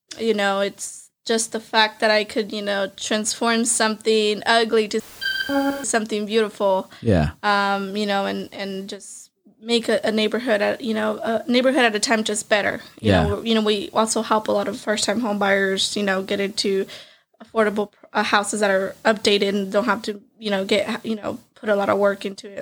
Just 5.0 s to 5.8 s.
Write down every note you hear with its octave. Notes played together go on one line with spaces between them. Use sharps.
G6
C#4